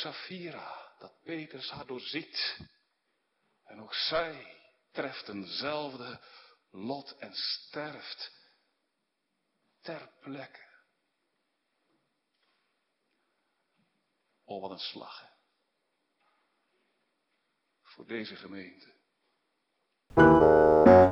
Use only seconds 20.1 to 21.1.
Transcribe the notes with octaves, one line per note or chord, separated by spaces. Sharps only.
D#2 E3 G4 F#6
D#2 G#4
F#2 F#3